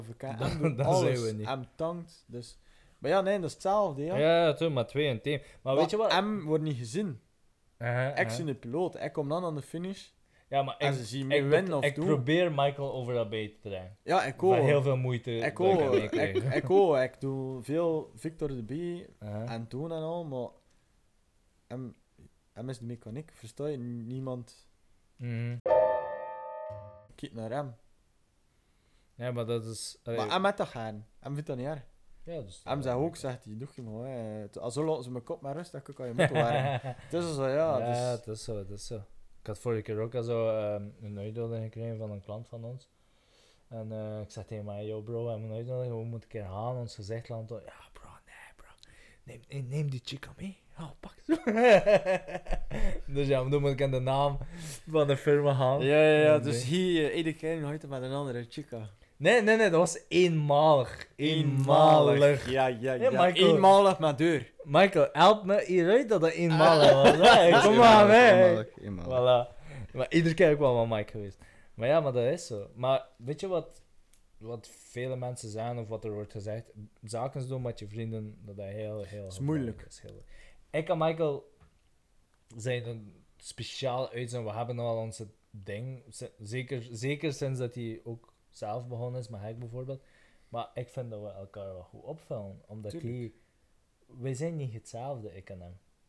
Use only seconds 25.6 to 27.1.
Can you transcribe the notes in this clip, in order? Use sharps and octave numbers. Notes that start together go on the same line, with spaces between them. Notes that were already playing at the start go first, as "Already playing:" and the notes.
C5 D5 D#5 A5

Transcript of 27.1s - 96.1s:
kijkt naar hem. Ja, maar dat is... allee, Maar hem met dat gaan. Hem vindt dat niet erg. ja, dus, Hem zegt ook, zegt hij, doe je maar. Als zo laten ze mijn kop maar rust, dan kan je moeten werken. Dus zo, ja. Ja, dus, het is zo, het is zo. Ik had vorige keer ook al zo ehm, een uitnodiging gekregen van een klant van ons. En eh, ik zei tegen mij, yo bro, we hebben een uitnodiging, we moeten een keer gaan, ons gezicht laten tonen." Ja bro, nee bro, neem, neem, neem die chica mee. Ja, pak ze. dus ja, dan moet ik aan de naam van de firma gaan. ja, ja, ja, dus hier, iedere keer nooit met een andere chica. Nee, nee, nee, dat was eenmalig. Eenmalig. Ja, ja, Ja. Eenmalig maar deur. Michael, help me hieruit dat dat eenmalig was. Hey, kom maar, eenmalig, hè. eenmalig, eenmalig. Voilà. Maar iedere keer ook wel met Mike geweest. Maar ja, maar dat is zo. Maar weet je wat, wat vele mensen zijn of wat er wordt gezegd? Zaken doen met je vrienden, dat is heel, heel... is moeilijk. is heel- Ik en Michael zijn een speciaal uit zijn. We hebben al onze ding. Zeker, zeker sinds dat hij ook zelf begonnen is, met Hek bijvoorbeeld. Maar ik vind dat we elkaar wel goed opvullen. Omdat Tuurlijk. die... Wij zijn niet hetzelfde, ik en hem.